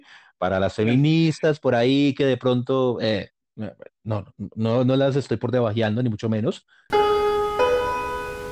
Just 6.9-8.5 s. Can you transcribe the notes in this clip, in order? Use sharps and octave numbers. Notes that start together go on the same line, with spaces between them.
G#4
B4